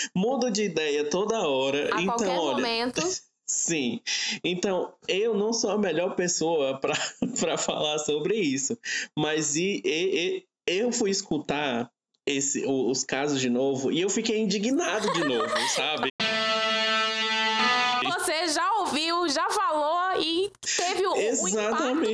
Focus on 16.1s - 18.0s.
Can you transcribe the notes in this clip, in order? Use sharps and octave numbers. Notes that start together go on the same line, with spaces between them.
A3
B3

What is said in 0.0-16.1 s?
mudo de ideia toda hora. A então, qualquer olha, momento. Sim. Então, eu não sou a melhor pessoa para falar sobre isso. Mas e, e- e- eu fui escutar esse, os casos de novo e eu fiquei indignado de novo, sabe?